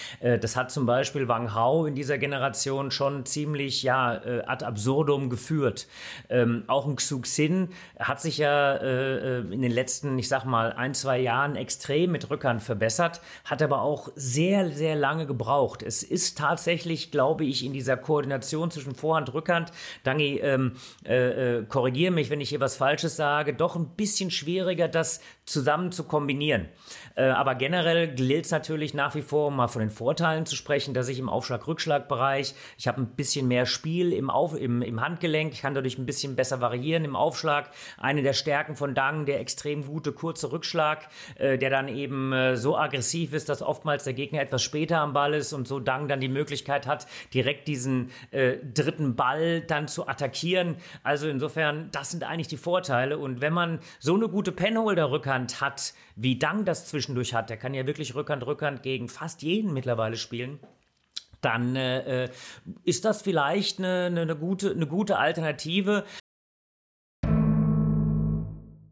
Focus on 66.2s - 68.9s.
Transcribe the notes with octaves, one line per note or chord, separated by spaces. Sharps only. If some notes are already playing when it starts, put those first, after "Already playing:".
G#1 A3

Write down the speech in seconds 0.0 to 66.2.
äh, das hat zum Beispiel Wang Hao in dieser Generation schon ziemlich ja äh, ad absurdum geführt. Ähm, auch ein Xuxin hat sich ja äh, äh, in den letzten, ich sag mal, ein, zwei Jahren extrem mit Rückhand verbessert, hat aber auch sehr, sehr lange gebraucht. Es ist tatsächlich, glaube ich, in dieser Koordination zwischen Vorhand, Rückhand, Dangi, ähm, äh, äh, korrigiere mich, wenn ich hier was Falsches sage, doch ein bisschen schwieriger, das zusammen zu kombinieren. Äh, aber generell gilt es natürlich nach wie vor, um mal von den Vorteilen zu sprechen, dass ich im Aufschlag-Rückschlag-Bereich, ich habe ein bisschen mehr Spiel im, Auf, im, im Handgelenk, ich kann dadurch ein bisschen besser variieren im Aufschlag. Eine der Stärken von Dang, der extrem gute kurze Rückschlag, äh, der dann eben äh, so aggressiv ist, dass oftmals der Gegner etwas später am Ball ist und so Dang dann die Möglichkeit hat, direkt diesen äh, dritten Ball dann zu attackieren. Also insofern, das sind eigentlich die Vorteile. Und wenn man so eine gute Penholder-Rückhand hat, wie Dang das zwischendurch hat, der kann ja wirklich Rückhand, Rückhand gegen fast jeden mittlerweile spielen dann äh, äh, ist das vielleicht eine, eine, eine, gute, eine gute Alternative.